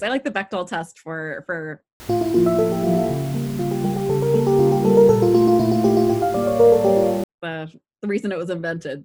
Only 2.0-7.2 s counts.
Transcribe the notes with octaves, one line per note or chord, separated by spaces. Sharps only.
A2 F4
E4
F3 A#3 F4
E5
A2 A4
G4
F3 A#3 F4
F4
C#3
G3 A#3
C#3 F4
G4
G3 A#3 G4
G4
C#3 A4
A#4
G3 A#3 A4
G4
C#3 F4
G4
G3 A#3 A4
A#4
A#2 A4
F4
A3 F4
F4
A#2 E4
F4
A3 G4
F4
A2 G4
F5
G3 A#3 D5
C#5
A2 A#4
A4
G3 A#3 G4
F4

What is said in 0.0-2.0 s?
I like the Bechdel test for for